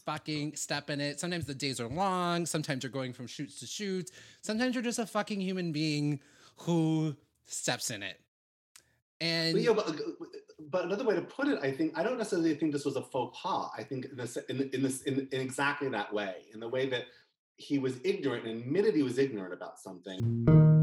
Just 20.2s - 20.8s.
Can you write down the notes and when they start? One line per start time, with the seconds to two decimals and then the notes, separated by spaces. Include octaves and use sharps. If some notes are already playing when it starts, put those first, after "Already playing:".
Already playing: A#2
20.47 D#3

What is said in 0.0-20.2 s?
fucking step in it. Sometimes the days are long. Sometimes you're going from shoots to shoots. Sometimes you're just a fucking human being who steps in it. And But, yeah, but, but another way to put it, I think I don't necessarily think this was a faux pas. I think in this in, in this in, in exactly that way, in the way that he was ignorant and admitted he was ignorant about something.